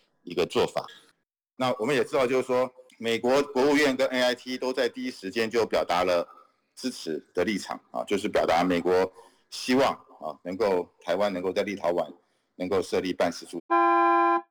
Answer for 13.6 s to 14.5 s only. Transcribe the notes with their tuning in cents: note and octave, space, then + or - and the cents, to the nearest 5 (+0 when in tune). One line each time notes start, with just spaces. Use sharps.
F4 -40 G5 +35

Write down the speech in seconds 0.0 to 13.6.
一个做法。那我们也知道，就是说美国国务院跟 AIT 都在第一时间就表达了。支持的立场啊，就是表达美国希望啊，能够台湾能够在立陶宛能够设立办事处。